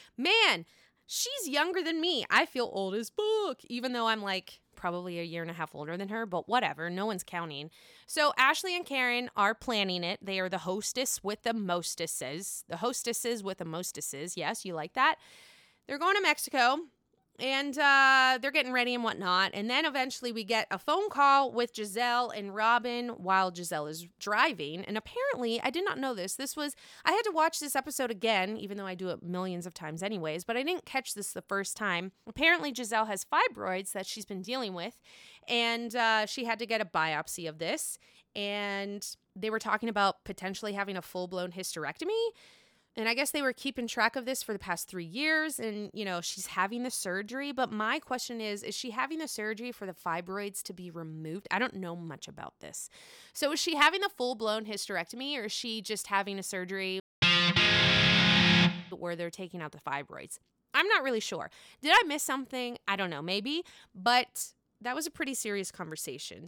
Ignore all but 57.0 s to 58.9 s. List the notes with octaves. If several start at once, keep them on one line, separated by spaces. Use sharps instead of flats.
F3
F3 G#3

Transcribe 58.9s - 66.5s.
where they're taking out the fibroids? I'm not really sure. Did I miss something? I don't know, maybe, but that was a pretty serious conversation.